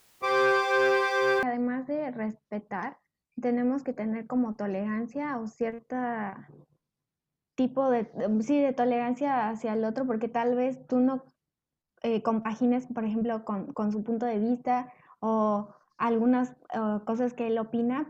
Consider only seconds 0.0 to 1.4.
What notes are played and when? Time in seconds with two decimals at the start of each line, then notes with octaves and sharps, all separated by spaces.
0.23 G4 C5 D6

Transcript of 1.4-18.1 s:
además de respetar, tenemos que tener como tolerancia o cierta tipo de, sí, de tolerancia hacia el otro, porque tal vez tú no eh, compagines, por ejemplo, con, con, su punto de vista o algunas cosas que él opina,